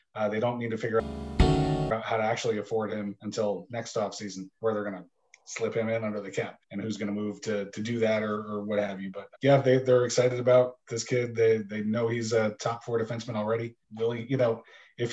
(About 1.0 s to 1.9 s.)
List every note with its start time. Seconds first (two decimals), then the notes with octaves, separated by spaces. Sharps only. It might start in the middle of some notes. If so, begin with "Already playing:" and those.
Already playing: D2 C#3 E3 G3
1.39 F#2 D3 D#3 F#3 A3 C#4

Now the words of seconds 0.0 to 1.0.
uh, they don't need to figure